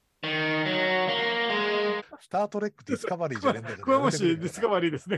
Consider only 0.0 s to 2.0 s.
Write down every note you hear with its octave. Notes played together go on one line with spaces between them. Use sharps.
D#3
F#3
A#3
G#3